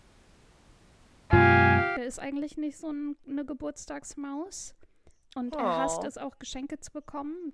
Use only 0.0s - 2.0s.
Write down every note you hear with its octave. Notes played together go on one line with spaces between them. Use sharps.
F#2 B2 G#3 F4 G4 F5 G#5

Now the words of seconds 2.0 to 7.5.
Der ist eigentlich nicht so ein, eine Geburtstagsmaus. Und er Oh. hasst es auch, Geschenke zu bekommen.